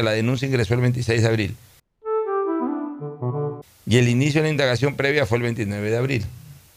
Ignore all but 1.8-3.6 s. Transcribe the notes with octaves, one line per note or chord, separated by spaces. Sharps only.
A4
G4
E4
B3
D4
D3
B2
D3